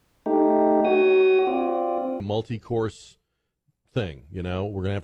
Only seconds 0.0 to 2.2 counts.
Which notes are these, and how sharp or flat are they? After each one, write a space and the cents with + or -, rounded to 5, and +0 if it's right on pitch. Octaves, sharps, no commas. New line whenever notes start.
A3 +0 D#4 +0 G4 +0
F#4 +30 C#5 +0 D#6 +0
C4 +0 F4 +0 D5 +0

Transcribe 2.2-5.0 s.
multi-course thing. You know, we're going to have